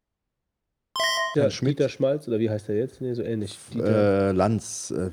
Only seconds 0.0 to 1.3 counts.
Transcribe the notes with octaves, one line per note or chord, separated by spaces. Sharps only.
E5 C6 A#6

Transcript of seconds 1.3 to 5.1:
Dieter, Herrn Schmidt, Dieter Schmalz, oder wie heißt der jetzt? Nee, so ähnlich. Äh, Lanz, äh,